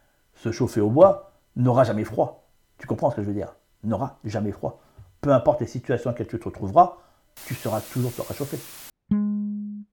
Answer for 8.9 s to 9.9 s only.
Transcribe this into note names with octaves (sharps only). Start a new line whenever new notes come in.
G#3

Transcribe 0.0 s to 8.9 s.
se chauffer au bois, n'aura jamais froid. Tu comprends ce que je veux dire? N'aura jamais froid. Peu importe les situations dans lesquelles tu te retrouveras, tu seras toujours te réchauffer.